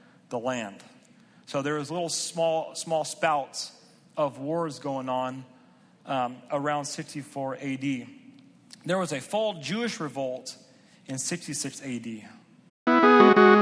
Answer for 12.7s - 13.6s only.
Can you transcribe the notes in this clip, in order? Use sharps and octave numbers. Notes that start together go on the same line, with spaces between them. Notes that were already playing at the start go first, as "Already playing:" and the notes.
B3 E4
B3 G#4
G#3 F#4
G#3 F#4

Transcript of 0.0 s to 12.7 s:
the land. So there was little small, small spouts of wars going on um, around 64 AD. There was a full Jewish revolt in 66 AD.